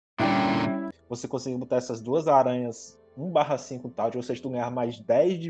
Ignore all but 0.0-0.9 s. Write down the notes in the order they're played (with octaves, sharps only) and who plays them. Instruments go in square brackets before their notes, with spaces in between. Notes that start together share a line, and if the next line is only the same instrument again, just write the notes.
[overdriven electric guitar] A#2 D3 [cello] G3 C#4 [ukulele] D4 G5 [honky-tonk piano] E4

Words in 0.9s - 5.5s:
você conseguia botar essas duas aranhas 1/5 tal, ou seja, tu ganhar mais 10 de